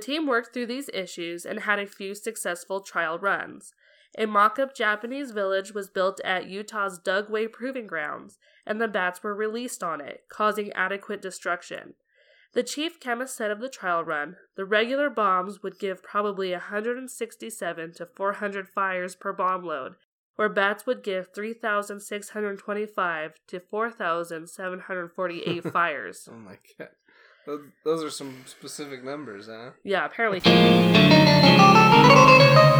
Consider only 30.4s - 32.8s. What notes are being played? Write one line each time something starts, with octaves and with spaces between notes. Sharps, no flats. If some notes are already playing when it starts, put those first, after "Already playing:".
A2 F3 G#3 A#3
F#2 D3 F#3 A3
D#4
D4
C#2 C#3 F3 G#3 C#4
G4
A4
D2 C3 D#3 G#3 A#4
B4
C#5
C5
C5
D2 C#3 C#5
D#5